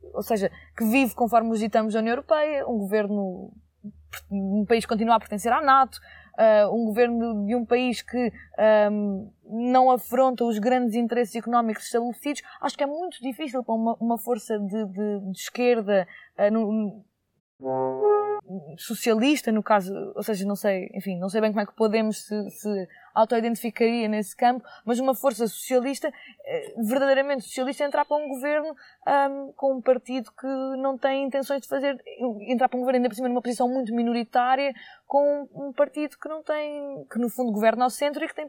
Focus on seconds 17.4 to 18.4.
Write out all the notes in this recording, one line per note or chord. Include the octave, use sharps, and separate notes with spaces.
C3
G#4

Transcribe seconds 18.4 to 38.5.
socialista, no caso, ou seja, não sei, enfim, não sei bem como é que Podemos se, se auto-identificaria nesse campo, mas uma força socialista, eh, verdadeiramente socialista, entrar para um governo um, com um partido que não tem intenções de fazer, entrar para um governo ainda por cima numa posição muito minoritária, com um partido que não tem, que no fundo governa ao centro e que tem